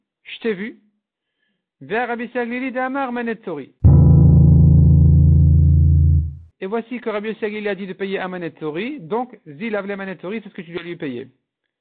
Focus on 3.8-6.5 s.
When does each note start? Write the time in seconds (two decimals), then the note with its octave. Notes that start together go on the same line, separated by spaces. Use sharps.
3.84 E2 A#2 C#3 E3